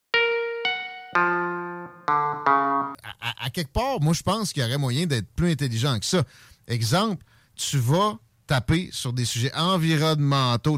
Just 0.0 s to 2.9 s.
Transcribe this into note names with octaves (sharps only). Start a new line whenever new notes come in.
A#4
F#5
F3
D3
C#3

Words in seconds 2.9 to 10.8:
à, à- à quelque part, moi, je pense qu'il y aurait moyen d'être plus intelligent que ça. Exemple, tu vas taper sur des sujets environnementaux.